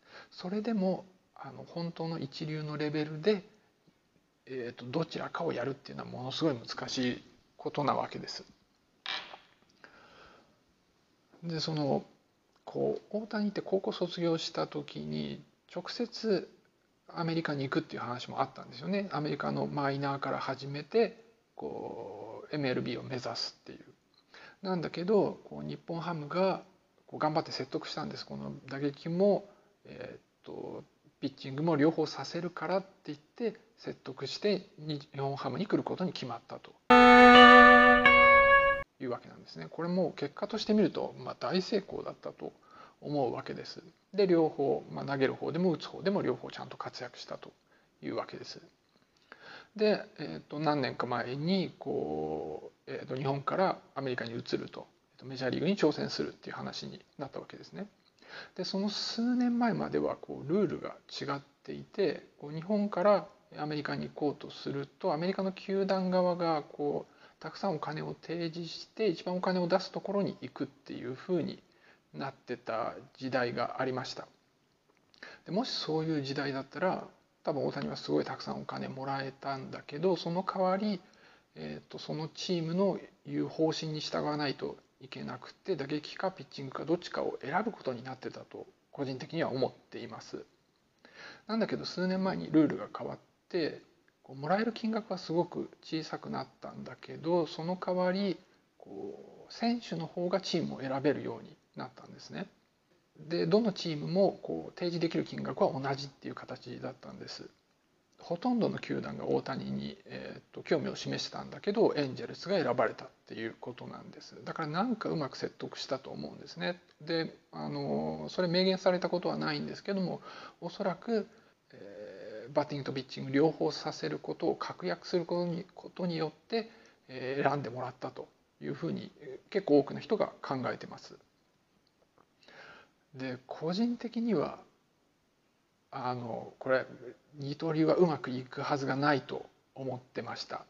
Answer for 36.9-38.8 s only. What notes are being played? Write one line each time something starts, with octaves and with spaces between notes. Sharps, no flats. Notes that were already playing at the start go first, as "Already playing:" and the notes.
Already playing: B3 A4
D5
C#5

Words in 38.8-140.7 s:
いうわけなんですね。これも結果としてみると、まあ、大成功だったと思うわけです。で両方、まあ、投げる方でも打つ方でも両方ちゃんと活躍したというわけです。で、えー、と何年か前にこう、えー、と日本からアメリカに移るとえー、とメジャーリーグに挑戦するっていう話になったわけですね。でその数年前まではこうルールが違っていてこう日本からアメリカに行こうとするとアメリカの球団側がこうたくさんお金を提示して一番お金を出すところに行くっていうふうになってた時代がありましたでもしそういう時代だったら多分大谷はすごいたくさんお金もらえたんだけどその代わり、えーと、そのチームの言う方針に従わないといけなくて打撃かピッチングかどっちかを選ぶことになってたと個人的には思っています。なんだけど数年前にルールが変わってこうもらえる金額はすごく小さくなったんだけどその代わりこう選手の方がチームを選べるようになったんですね。でどのチームもこう提示できる金額は同じっていう形だったんです。ほとんどの球団が大谷に、えーと、興味を示したんだけどエンジェルスが選ばれたっていうことなんですだからなんかうまく説得したと思うんですねであのそれ明言されたことはないんですけどもおそらく、えー、バッティングとピッチング両方させることを確約することにことによって、えー、選んでもらったというふうに結構多くの人が考えてますで個人的にはあのこれ二刀流はうまくいくはずがないと思ってました。